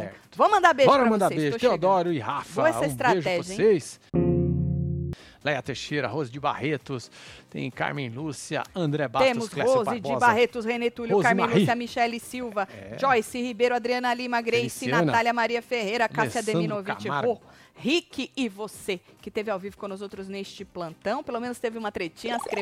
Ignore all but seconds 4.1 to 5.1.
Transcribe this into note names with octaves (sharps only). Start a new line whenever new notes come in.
E2 C#3 F3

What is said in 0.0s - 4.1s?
Certo. Vamos mandar beijo Bora pra mandar vocês. beijo. Teodoro e Rafa. Boa essa um beijo pra estratégia, hein?